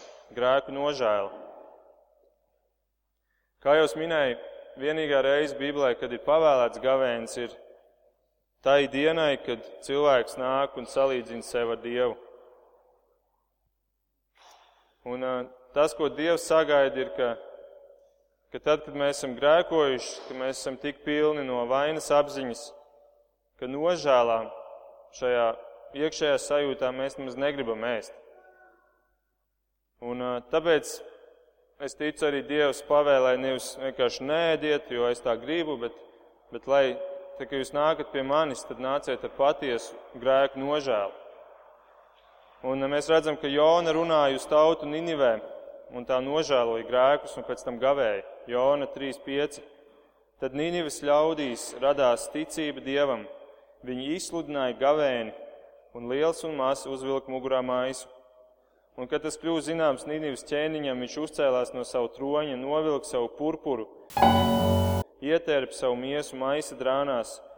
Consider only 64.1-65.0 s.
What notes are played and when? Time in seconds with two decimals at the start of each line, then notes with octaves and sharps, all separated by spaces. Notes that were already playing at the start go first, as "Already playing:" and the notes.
64.17 G#5
64.22 F#1 F#5 B5
64.40 F#1
64.58 F#1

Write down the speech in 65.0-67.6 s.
ietērpa savu miesu maisa drānās,